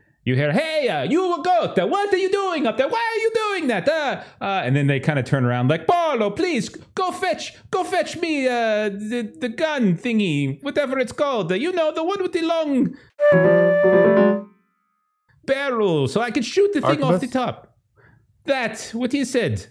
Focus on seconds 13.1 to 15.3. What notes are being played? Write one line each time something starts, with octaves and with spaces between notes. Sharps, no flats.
D5
E3 F#3 C#5
F3 G3 D5
F#3
F3 G3
G3 A3
F#3 G#3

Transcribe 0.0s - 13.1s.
you hear, "Hey, uh, you goat! What are you doing up there? Why are you doing that?" Uh, uh, and then they kind of turn around, like, "Barlo, please go fetch, go fetch me uh, the the gun thingy, whatever it's called. Uh, you know, the one with the long